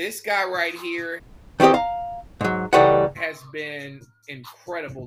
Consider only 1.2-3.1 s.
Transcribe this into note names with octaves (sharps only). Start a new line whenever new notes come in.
D#3 E3 C4 G4 D#5
F5 A#5
G#2 F#3
C#2 E3 G3 A3 D#4 F#5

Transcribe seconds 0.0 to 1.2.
this guy right here